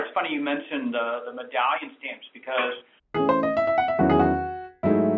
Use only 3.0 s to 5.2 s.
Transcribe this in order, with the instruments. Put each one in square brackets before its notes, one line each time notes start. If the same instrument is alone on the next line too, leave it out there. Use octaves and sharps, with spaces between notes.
[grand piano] E3 A3 C#4 [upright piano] G#4
[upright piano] C5
D#5
E5
E5
F#5
E5
[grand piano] E2 D#3 F#3 C#4 E4 [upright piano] F#4
[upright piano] G#4
F#4
[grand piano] G#2 F#3 A3 D#4 G#4 [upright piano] E4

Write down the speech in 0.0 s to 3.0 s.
It's funny you mentioned the, the medallion stamps because,